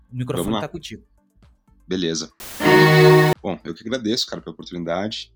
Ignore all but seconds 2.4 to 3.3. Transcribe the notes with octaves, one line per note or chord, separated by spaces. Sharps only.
D#3 F#4